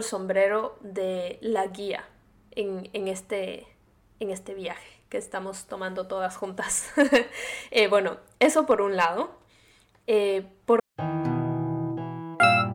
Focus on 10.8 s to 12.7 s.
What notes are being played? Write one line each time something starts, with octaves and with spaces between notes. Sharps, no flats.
E2 D#3 E3
B2
E3
G2 A#2 G4 E5 F5 E6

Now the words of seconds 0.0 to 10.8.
sombrero de la guía en, este, en este viaje que estamos tomando todas juntas. Eh, bueno, eso por un lado. Eh, por